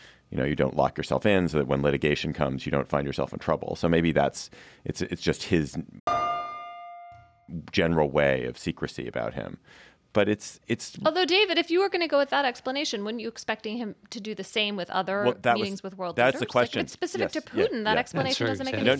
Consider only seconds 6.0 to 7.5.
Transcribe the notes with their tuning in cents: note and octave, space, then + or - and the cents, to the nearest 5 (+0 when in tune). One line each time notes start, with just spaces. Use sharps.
F5 +0 D6 +45